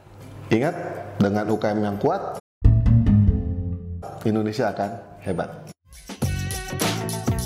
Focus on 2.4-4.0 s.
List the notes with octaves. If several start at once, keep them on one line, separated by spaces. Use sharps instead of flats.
A2
A#2
G#2
F2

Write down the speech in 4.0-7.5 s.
Indonesia akan hebat.